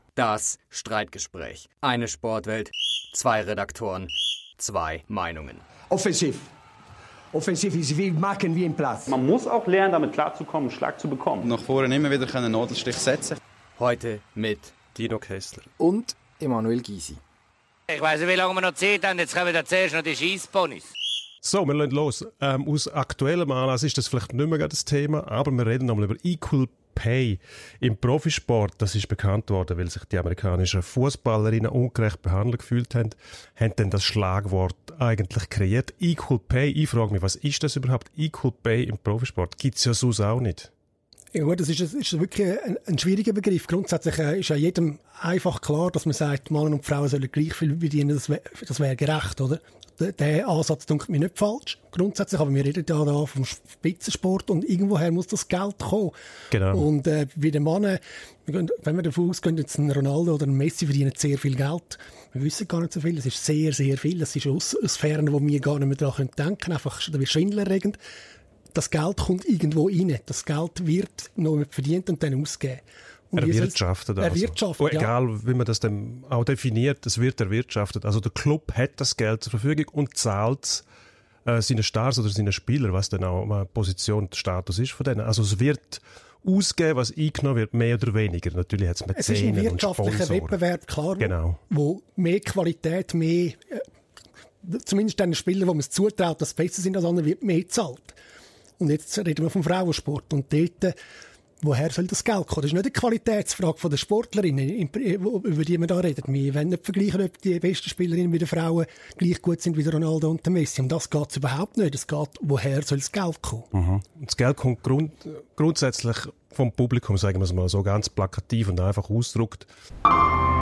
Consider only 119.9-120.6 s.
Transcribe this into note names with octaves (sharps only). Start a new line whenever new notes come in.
D6
E2 C3 G3 C6